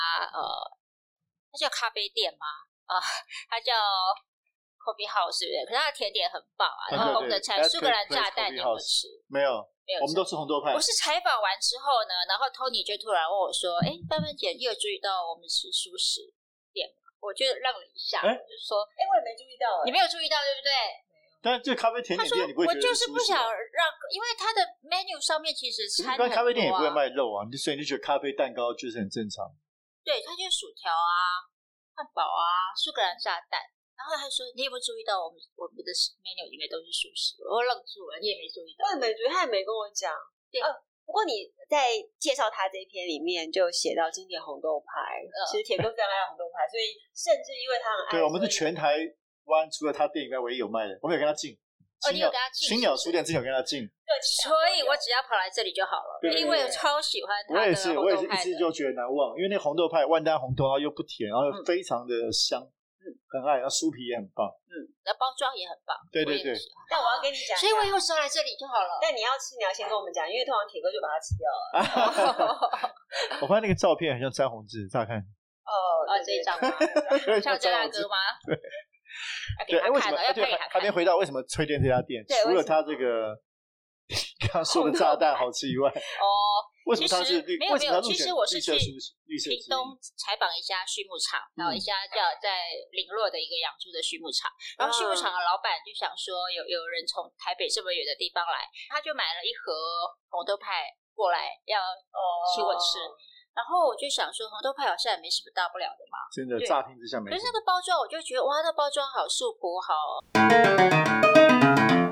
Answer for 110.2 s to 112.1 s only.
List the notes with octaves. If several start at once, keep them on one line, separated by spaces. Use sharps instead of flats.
A2
A#3
G3
F#3
D#3
A2
D#5
D#4
B3
C#3
A2
F2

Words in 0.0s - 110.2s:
呃，它叫咖啡店吗？啊，它叫 Coffee House，对不对？可是它的甜点很棒啊，然后红的菜苏格兰炸弹你有没有吃？没有，没有。我们都吃红豆派。我是采访完之后呢，然后 Tony 就突然问我说：“哎，班班姐，你有注意到我们是素食 店吗？”我就愣了一下，我、就说，哎、欸，我也没注意到，你没有注意到，对不对？没有。但是这咖啡甜点店，你不会觉得？我就是不想让，因为它的 menu 上面其实餐、啊、一般咖啡店也不会卖肉啊，所以你就觉得咖啡蛋糕就是很正常。对，它就是薯条啊、汉堡啊、苏格兰炸弹。然后他说：“你有没有注意到我们我们的 menu 里面都是素食？”我愣住了，你也没注意到？我也没注意，他也没跟我讲。对。呃不过你在介绍他这一篇里面就写到经典红豆派，呃、其实铁哥非常爱红豆派，所以甚至因为他很爱，对，我们是全台湾除了他店以外唯一有卖的，我们有跟他进。哦，你有跟他进？青鸟书店之前有跟他进。对，所以我只要跑来这里就好了，对对对，因为我超喜欢他。我也是，我也是一直就觉得难忘，因为那红豆派万丹红豆，然后又不甜，然后又非常的香。嗯很爱，然后酥皮也很棒，嗯，那包装也很棒，对对对。但我要跟你讲，所以我以后是要来这里就好了。但你要吃，你要先跟我们讲，因为通常铁哥就把它吃掉了。我发现那个照片很像詹宏志，乍看。哦，哦，这一张吗？像詹大哥吗？对。哎，为什么？对，还没回到为什么推荐这家店？除了他这个刚刚说的炸弹好吃以外，哦。为什么他是绿？没有没有，其实我是去屏东采访一家畜牧场，然后一家叫在林落的一个养猪的畜牧场，然后畜牧场的老板就想说，有有人从台北这么远的地方来，他就买了一盒红豆派过来要请我吃，然后我就想说，红豆派好像也没什么大不了的嘛，真的乍听之下没。可是那个包装，我就觉得哇，那包装好素朴，好，